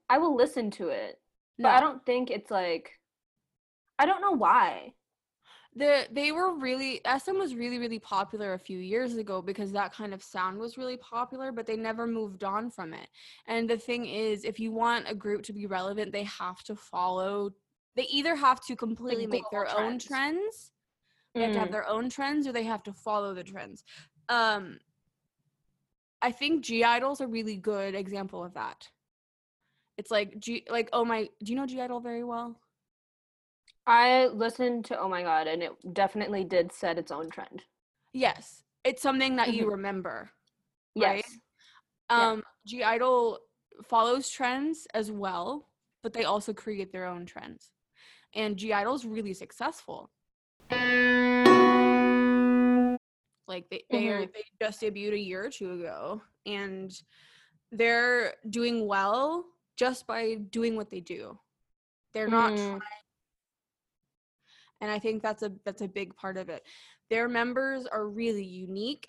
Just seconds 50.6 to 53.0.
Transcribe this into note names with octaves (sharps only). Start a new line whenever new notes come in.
B3
F#4